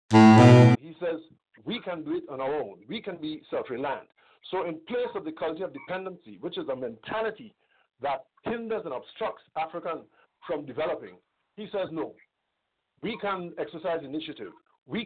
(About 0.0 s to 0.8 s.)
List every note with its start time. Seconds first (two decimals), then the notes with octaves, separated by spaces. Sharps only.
0.13 A2
0.38 B2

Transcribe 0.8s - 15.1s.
He says, we can do it on our own. We can be self-reliant. So in place of the culture of dependency, which is a mentality that hinders and obstructs Africans from developing, he says, no, we can exercise initiative. We